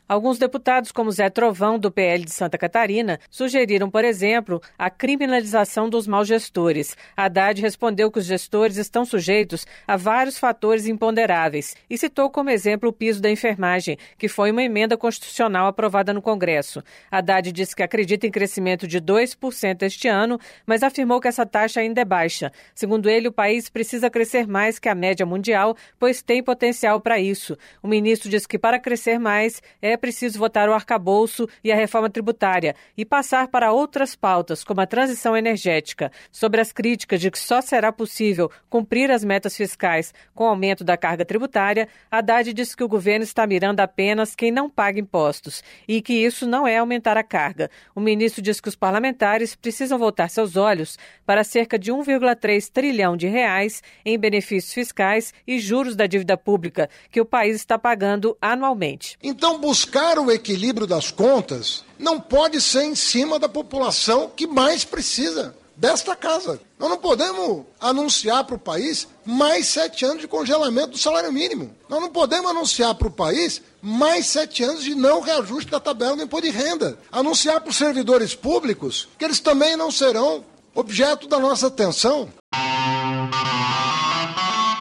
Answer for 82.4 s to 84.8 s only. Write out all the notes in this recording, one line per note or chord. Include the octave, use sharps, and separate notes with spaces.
C3
C3
C3
B2
C3
D#3
E3
F#3
A3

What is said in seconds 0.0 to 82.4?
Alguns deputados, como Zé Trovão, do PL de Santa Catarina, sugeriram, por exemplo, a criminalização dos maus gestores. Haddad respondeu que os gestores estão sujeitos a vários fatores imponderáveis e citou como exemplo o piso da enfermagem, que foi uma emenda constitucional aprovada no Congresso. Haddad disse que acredita em crescimento de 2% este ano, mas afirmou que essa taxa ainda é baixa. Segundo ele, o país precisa crescer mais que a média mundial, pois tem potencial para isso. O ministro disse que para crescer mais é preciso votar o arcabouço e a reforma tributária e passar para outras pautas, como a transição energética. Sobre as críticas de que só será possível cumprir as metas fiscais com o aumento da carga tributária, Haddad disse que o governo está mirando apenas quem não paga impostos e que isso não é aumentar a carga. O ministro disse que os parlamentares precisam voltar seus olhos para cerca de 1,3 trilhão de reais em benefícios fiscais e juros da dívida pública que o país está pagando anualmente. Então, buscar buscar o equilíbrio das contas não pode ser em cima da população que mais precisa desta casa. Nós não podemos anunciar para o país mais sete anos de congelamento do salário mínimo. Nós não podemos anunciar para o país mais sete anos de não reajuste da tabela do imposto de renda. Anunciar para os servidores públicos que eles também não serão objeto da nossa atenção.